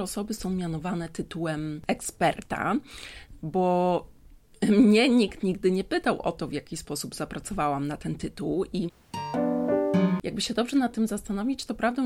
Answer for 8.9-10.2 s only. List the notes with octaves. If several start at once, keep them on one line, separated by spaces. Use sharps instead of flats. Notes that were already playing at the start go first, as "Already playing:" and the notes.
D3 A#5
F2 B3 D4
D4 G4
F3 F#3 G#3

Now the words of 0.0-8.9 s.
osoby są mianowane tytułem eksperta, bo mnie nikt nigdy nie pytał o to, w jaki sposób zapracowałam na ten tytuł, i